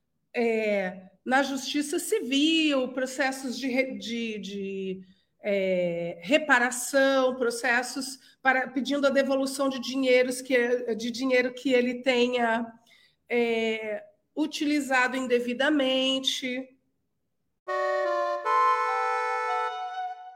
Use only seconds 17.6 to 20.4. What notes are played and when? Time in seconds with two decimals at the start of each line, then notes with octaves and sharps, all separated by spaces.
17.68 F#4 D5 D#5
18.04 F4
18.45 A4 B4 C6
18.87 G5
19.48 F#5